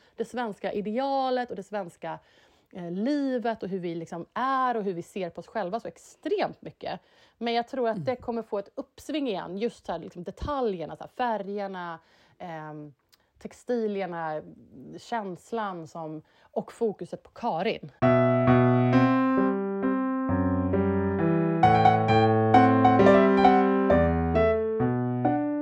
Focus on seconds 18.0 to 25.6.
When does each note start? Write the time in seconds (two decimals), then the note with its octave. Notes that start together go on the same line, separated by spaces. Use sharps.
18.02 B2 E5
18.47 B2
18.93 C4
19.37 G3
19.83 C4
20.29 F#2
20.73 G3
21.19 E3
21.63 A2 F#5
21.74 G5
21.85 F#5
22.08 A2 G5
22.54 C4 F#5
22.84 F#5
22.99 G3
23.06 D5
23.14 E5
23.37 G5
23.44 C4 F#5
23.90 E2 D5
24.34 A3 E5
24.80 B2
25.25 D4 F#5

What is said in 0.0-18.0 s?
det svenska idealet och det svenska eh, livet och hur vi liksom är och hur vi ser på oss själva så extremt mycket. Men jag tror att det kommer få ett uppsving igen, just så här, liksom detaljerna, så här, färgerna, ehm, textilierna, känslan som, och fokuset på Karin.